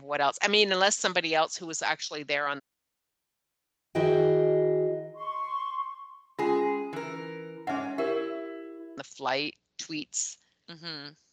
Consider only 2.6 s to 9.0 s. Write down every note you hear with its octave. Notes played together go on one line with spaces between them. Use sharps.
D#3 E4 F#4 G#4 D#5 G5
C6 C#6
G#3 C#4 F4 G#4
E3 A#4
G#2 C#4 G#4 E5 F#5
E4 G4 A#4 C#5